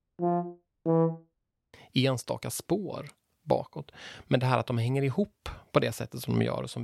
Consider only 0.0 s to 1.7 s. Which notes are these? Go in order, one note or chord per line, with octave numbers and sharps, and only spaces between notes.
F3
E3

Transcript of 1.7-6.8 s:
enstaka spår bakåt. Men det här att de hänger ihop på det sättet som de gör och som